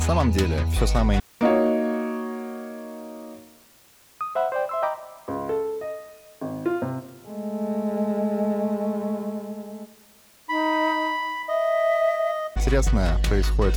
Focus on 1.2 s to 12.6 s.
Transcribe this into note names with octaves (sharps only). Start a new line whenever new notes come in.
A#3 D#4 F#4 C#5
D#6
C5 E5 F#5 B5
C5 D5 G5
E5 C6 E6
D#5 G5 A#5 B5 D6
C#2
A4
D#5
G#1
F4
C3
G#3 A3
D#4 B5
D#5 E5